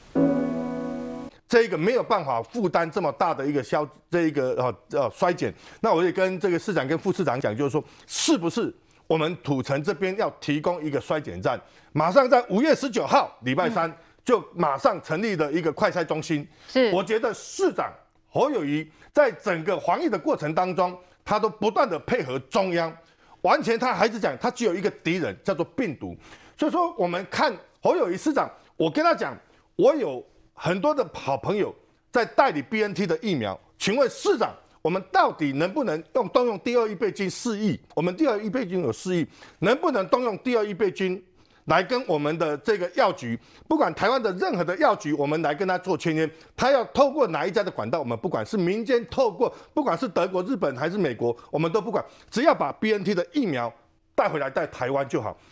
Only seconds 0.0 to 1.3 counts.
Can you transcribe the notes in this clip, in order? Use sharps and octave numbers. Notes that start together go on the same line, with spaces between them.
E3 B3 C#4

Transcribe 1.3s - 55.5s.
这一个没有办法负担这么大的一个消这一个呃呃筛检，那我也跟这个市长跟副市长讲，就是说是不是我们土城这边要提供一个衰检站，马上在五月十九号礼拜三就马上成立了一个快筛中心。是，我觉得市长侯友谊在整个防疫的过程当中，他都不断的配合中央，完全他还是讲他只有一个敌人叫做病毒，所以说我们看侯友宜市长。我跟他讲，我有很多的好朋友 在代理 BNT 的疫苗，请问市长，我们到底能不能用动用第二预备金四亿？我们第二预备金有四亿，能不能动用第二预备金 来跟我们的这个药局，不管台湾的任何的药局，我们来跟他做签约，他要透过哪一家的管道，我们不管是民间透过，不管是德国、日本还是美国，我们都不管，只要把 BNT 的疫苗。带回来带台湾就好。